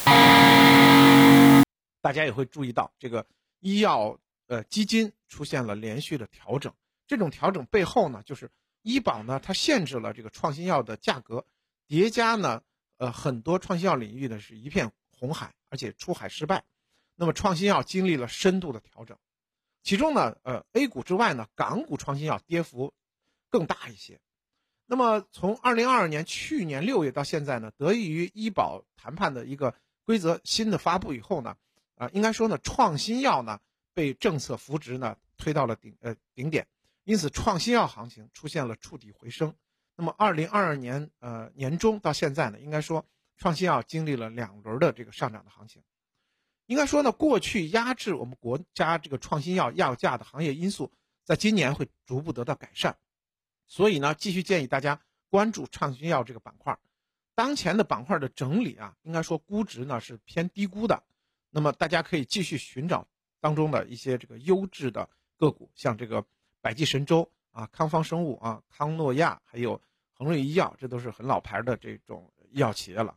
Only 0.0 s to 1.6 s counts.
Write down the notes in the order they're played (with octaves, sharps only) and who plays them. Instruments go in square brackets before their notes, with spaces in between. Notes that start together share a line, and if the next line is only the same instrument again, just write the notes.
[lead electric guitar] C#3 A#3